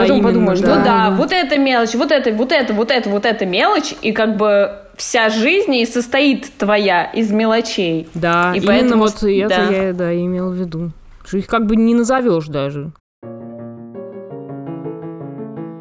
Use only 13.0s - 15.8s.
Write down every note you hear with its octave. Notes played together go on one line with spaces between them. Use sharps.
A#2 C#5
A#2
D5
A#2
A#2
G3 C#5
G3 C#5
C#3 A#4
C#3
E3
E3 A4
E3
C#3
A3
E3